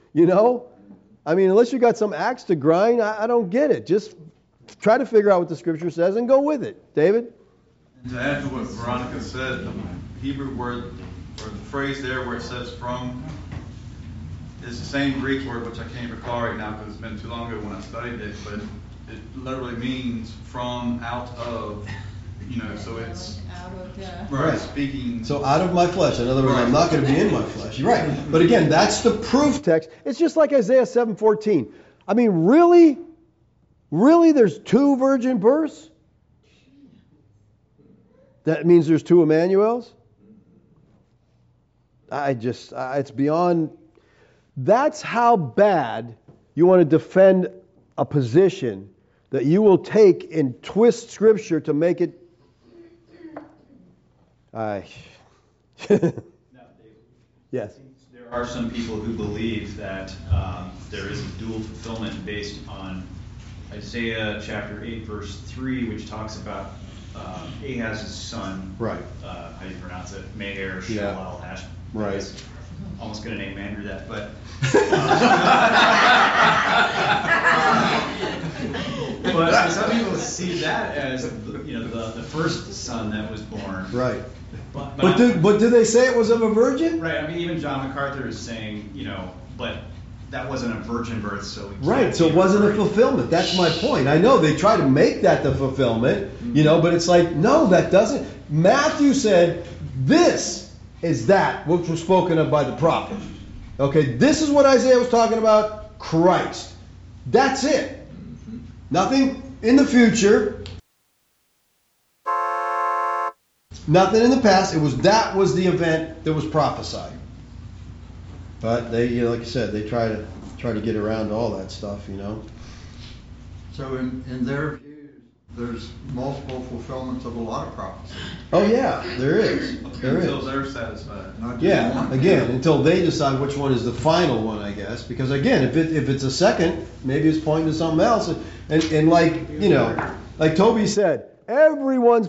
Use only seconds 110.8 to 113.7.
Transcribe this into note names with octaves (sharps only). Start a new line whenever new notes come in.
F4 A4 C5 C#5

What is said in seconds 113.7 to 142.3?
Nothing in the past. It was that was the event that was prophesied. But they, you know, like I said, they try to try to get around all that stuff, you know. So in, in their views, there's multiple fulfillments of a lot of prophecy. Oh yeah, there is. There until is. they're satisfied. Not yeah, one. again, until they decide which one is the final one, I guess. Because again, if it if it's a second, maybe it's pointing to something else. And and like you know, like Toby said, everyone's